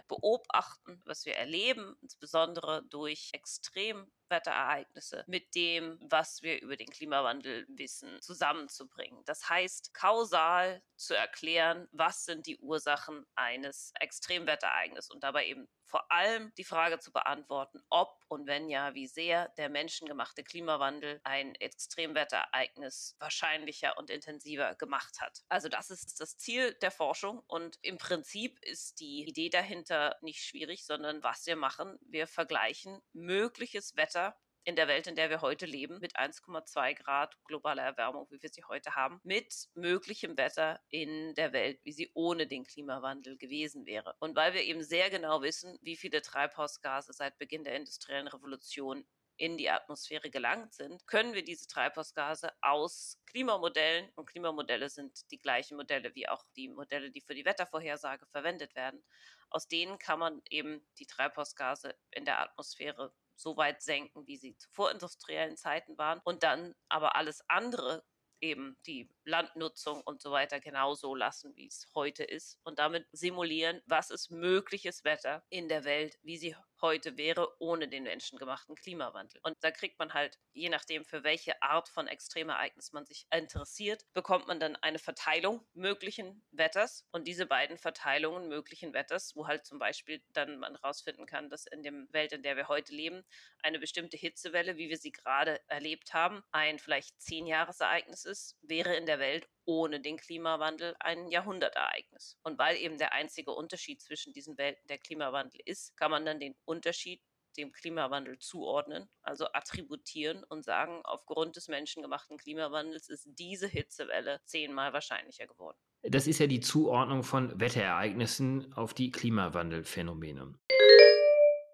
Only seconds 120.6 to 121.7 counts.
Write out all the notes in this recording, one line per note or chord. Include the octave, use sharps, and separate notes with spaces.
C5
G#4
A#4
D5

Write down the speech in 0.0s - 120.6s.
beobachten, was wir erleben, insbesondere durch extrem Extremwetterereignisse mit dem, was wir über den Klimawandel wissen, zusammenzubringen. Das heißt, kausal zu erklären, was sind die Ursachen eines Extremwetterereignisses und dabei eben vor allem die Frage zu beantworten, ob und wenn ja, wie sehr der menschengemachte Klimawandel ein Extremwetterereignis wahrscheinlicher und intensiver gemacht hat. Also das ist das Ziel der Forschung und im Prinzip ist die Idee dahinter nicht schwierig, sondern was wir machen, wir vergleichen mögliches Wetter in der Welt, in der wir heute leben, mit 1,2 Grad globaler Erwärmung, wie wir sie heute haben, mit möglichem Wetter in der Welt, wie sie ohne den Klimawandel gewesen wäre. Und weil wir eben sehr genau wissen, wie viele Treibhausgase seit Beginn der industriellen Revolution in die Atmosphäre gelangt sind, können wir diese Treibhausgase aus Klimamodellen, und Klimamodelle sind die gleichen Modelle wie auch die Modelle, die für die Wettervorhersage verwendet werden, aus denen kann man eben die Treibhausgase in der Atmosphäre so weit senken, wie sie zu vorindustriellen Zeiten waren und dann aber alles andere eben die Landnutzung und so weiter genauso lassen, wie es heute ist und damit simulieren, was ist mögliches Wetter in der Welt, wie sie heute wäre, ohne den menschengemachten Klimawandel. Und da kriegt man halt, je nachdem, für welche Art von Extremereignis man sich interessiert, bekommt man dann eine Verteilung möglichen Wetters. Und diese beiden Verteilungen möglichen Wetters, wo halt zum Beispiel dann man rausfinden kann, dass in der Welt, in der wir heute leben, eine bestimmte Hitzewelle, wie wir sie gerade erlebt haben, ein vielleicht zehn Jahresereignis ist, wäre in der Welt ohne den Klimawandel ein Jahrhundertereignis. Und weil eben der einzige Unterschied zwischen diesen Welten der Klimawandel ist, kann man dann den Unterschied dem Klimawandel zuordnen, also attributieren und sagen, aufgrund des menschengemachten Klimawandels ist diese Hitzewelle zehnmal wahrscheinlicher geworden. Das ist ja die Zuordnung von Wetterereignissen auf die Klimawandelphänomene.